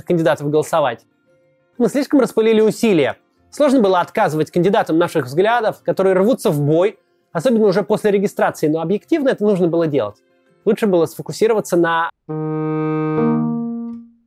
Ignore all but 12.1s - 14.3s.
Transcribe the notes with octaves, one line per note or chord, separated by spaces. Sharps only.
D#3
A#3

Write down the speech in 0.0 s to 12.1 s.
кандидатов голосовать. Мы слишком распылили усилия. Сложно было отказывать кандидатам наших взглядов, которые рвутся в бой, особенно уже после регистрации, но объективно это нужно было делать. Лучше было сфокусироваться на